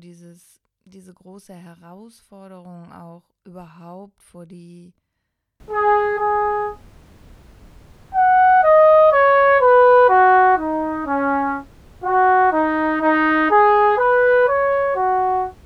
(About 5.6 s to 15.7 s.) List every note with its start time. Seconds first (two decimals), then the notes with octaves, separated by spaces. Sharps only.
5.71 G#4
6.20 G#4
8.15 F#5
8.64 D#5
9.12 C#5
9.61 B4
10.09 F#4
10.58 D#4
11.07 C#4
12.04 F#4
12.53 D#4
13.01 D#4
13.50 G#4
13.98 B4
14.48 C#5
14.96 F#4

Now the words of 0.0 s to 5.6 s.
dieses, diese große Herausforderung auch überhaupt vor die